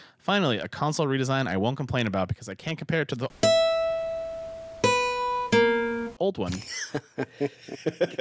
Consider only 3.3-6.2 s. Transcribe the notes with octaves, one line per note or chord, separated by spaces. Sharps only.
E5
B4
A#3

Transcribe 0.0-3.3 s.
Finally, a console redesign I won't complain about because I can't compare it to the